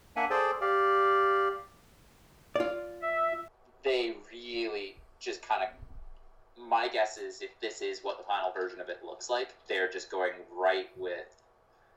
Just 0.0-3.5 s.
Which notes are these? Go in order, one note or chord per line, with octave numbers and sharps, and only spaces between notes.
A#3 D4 E5 F#5 G#5
G#4 A4 C5 D5 G5 A5
G4 D5 F5
F4 D5
E5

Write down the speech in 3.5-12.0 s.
they really just kind of my guess is if this is what the final version of it looks like, they're just going right with